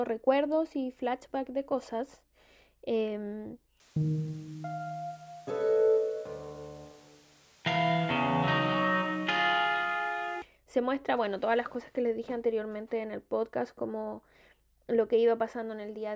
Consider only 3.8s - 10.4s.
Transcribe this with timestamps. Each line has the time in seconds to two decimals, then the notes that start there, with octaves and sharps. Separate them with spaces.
3.96 D#3
4.64 F5
5.47 A4 B4 C#5 D#5
6.25 D2
7.66 E3 F5
8.09 E2 C#3
8.44 F#3 D#4
9.28 F4 G#4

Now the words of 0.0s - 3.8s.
recuerdos y flashbacks de cosas. Em,